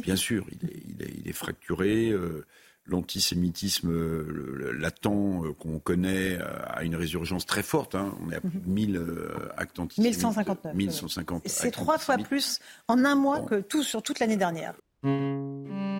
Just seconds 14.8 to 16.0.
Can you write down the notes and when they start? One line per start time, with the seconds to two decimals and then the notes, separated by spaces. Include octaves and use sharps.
15.04 C#3
15.68 G3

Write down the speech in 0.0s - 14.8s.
Bien sûr, il est, fracturé. Euh, l'antisémitisme euh, latent qu'on connaît a une résurgence très forte. Hein. On est à plus de 1000 actes antisémites. 1159. 1150. C'est trois fois plus en un mois que tout sur toute l'année dernière.